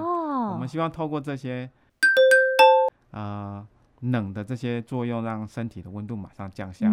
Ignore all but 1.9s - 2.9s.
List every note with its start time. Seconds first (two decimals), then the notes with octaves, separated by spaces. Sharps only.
2.03 G6
2.17 C5
2.31 G6
2.59 C5 A5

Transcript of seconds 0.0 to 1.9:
哦，我们希望透过这些